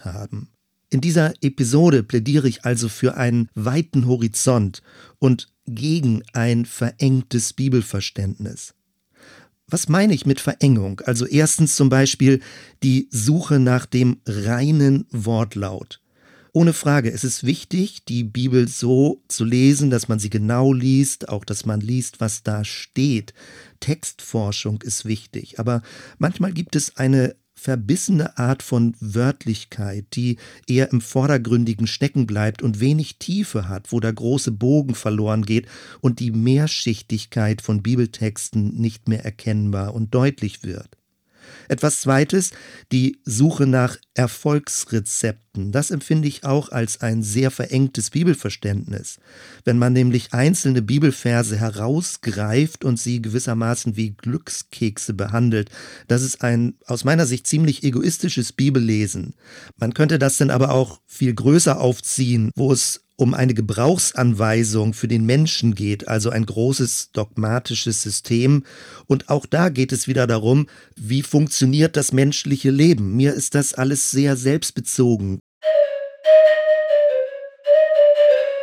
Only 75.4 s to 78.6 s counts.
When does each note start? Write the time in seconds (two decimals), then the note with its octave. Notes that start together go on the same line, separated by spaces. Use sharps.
75.63 D#5
75.72 D5
75.81 C#5
76.24 D#5
76.44 D#5
76.67 D#5
76.87 D5
77.08 C5
77.24 C#5
77.64 D5
77.72 D#5
77.93 D5
78.14 D5
78.29 C5
78.36 C#5